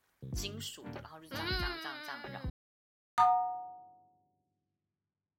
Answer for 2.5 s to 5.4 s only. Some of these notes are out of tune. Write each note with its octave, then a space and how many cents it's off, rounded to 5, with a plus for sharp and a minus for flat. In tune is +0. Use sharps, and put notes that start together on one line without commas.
F#5 -20 A#5 +0 D#6 -30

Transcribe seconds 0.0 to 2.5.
金属的，然后就这样这样这样这样绕。